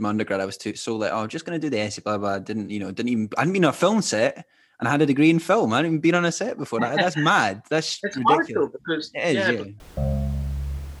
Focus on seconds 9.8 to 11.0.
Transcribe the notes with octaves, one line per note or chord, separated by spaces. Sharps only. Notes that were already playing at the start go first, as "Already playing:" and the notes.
C#2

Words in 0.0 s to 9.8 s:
my undergrad I was too so like oh I'm just gonna do the essay blah blah I didn't you know didn't even I didn't on a film set and I had a degree in film I hadn't even been on a set before that, that's mad that's it's ridiculous hard though, because is, yeah, yeah.